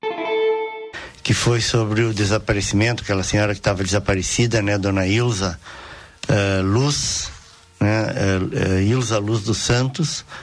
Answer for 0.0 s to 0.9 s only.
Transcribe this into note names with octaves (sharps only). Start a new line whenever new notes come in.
A4
F4
E4
A4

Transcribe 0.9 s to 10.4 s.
que foi sobre o desaparecimento, aquela senhora que estava desaparecida, né, Dona Ilza uh, Luz, né, uh, Ilza Luz dos Santos,